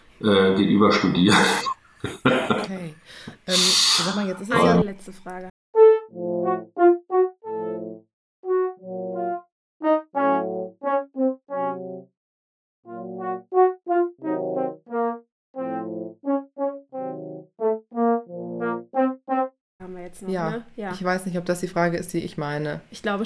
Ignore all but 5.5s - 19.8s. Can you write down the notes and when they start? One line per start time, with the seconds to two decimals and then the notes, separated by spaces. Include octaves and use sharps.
5.76 A4
6.11 A2 F3
6.43 F#4
6.78 F4
7.11 F#4
7.45 A2 F3 A4
8.46 F#4
8.80 A#2 F#3
9.14 F4
9.83 D#4
10.15 A2 F#3 C#4
10.84 C#4
11.17 C4
11.51 C3 F#3 C#4
12.86 A#2 F#3 F4
13.20 F#4
13.54 F#4
13.89 F4
14.21 C3 D#3 F#3 D#4
14.56 C4
14.89 A#3
15.57 A2 F3 C4
16.25 C#4
16.59 C#4
16.92 C3 D#3 F#3 C4
17.60 A3
17.94 A#3
18.28 A#2 F3
18.61 A#3
18.95 C4
19.29 C4